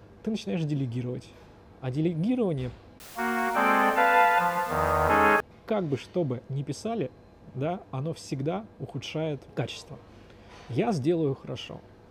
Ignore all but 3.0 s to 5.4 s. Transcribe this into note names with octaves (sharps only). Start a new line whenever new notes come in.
A#3 F#4
G#3 C4 A4 D5 G5
B4 F5 A5
F3
E2 D#3
G#3 C#4 D#4 G#4 A4